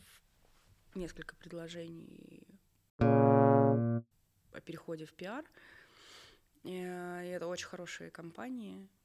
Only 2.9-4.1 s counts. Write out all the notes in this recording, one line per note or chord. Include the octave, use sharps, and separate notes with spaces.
A#2 C#3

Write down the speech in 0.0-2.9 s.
несколько предложений